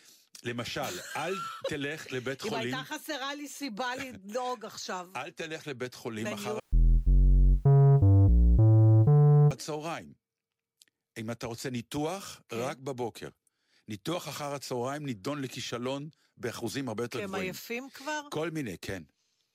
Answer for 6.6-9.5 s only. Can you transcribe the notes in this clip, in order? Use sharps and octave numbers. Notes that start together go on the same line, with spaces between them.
E1
F#1
C#3
G2
A#1
A2
D3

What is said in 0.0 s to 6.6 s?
למשל, אל תלך לבית אם חולים, הייתה חסרה לי סיבה לדאוג עכשיו. אל תלך לבית חולים אחר.